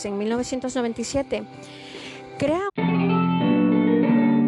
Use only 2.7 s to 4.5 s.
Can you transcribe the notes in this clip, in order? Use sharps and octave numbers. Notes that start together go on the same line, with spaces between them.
F2 C3 A4
F#4
G#4
G4
A4
A#2 F#3 B3 D4
A4
A#4
D3 G3 A#3 C#4 A4
A4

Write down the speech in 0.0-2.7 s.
en 1997 crea